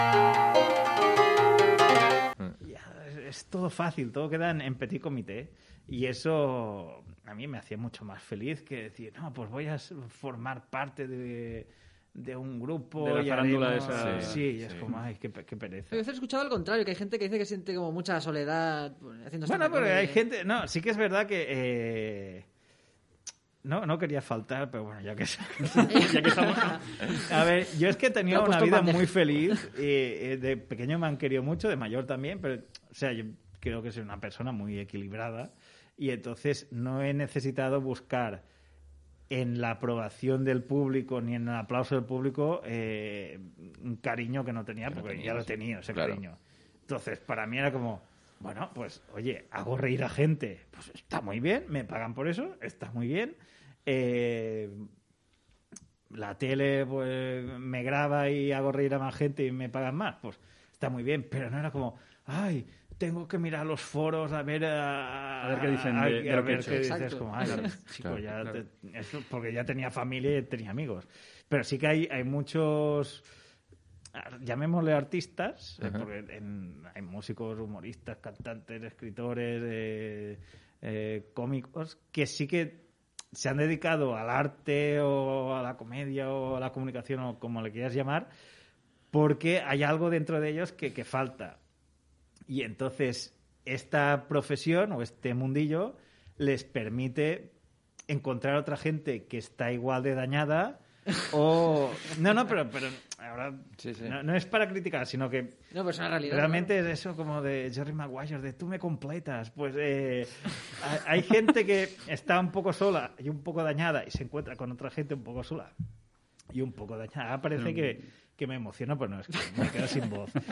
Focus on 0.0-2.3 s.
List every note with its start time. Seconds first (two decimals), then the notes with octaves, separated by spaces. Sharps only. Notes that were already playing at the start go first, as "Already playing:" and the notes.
Already playing: A#2 A#3 D4
0.13 G#3
0.34 A#2
0.54 F3 C4 D#4
0.70 D4 F4
0.76 A#2
0.85 D4 F4
0.97 G#3 D#4 G4
1.16 G3 F4 G#4
1.37 A#2
1.59 G3
1.78 G3 F4 G#4
1.89 C4
1.95 G3 A#3
2.10 C4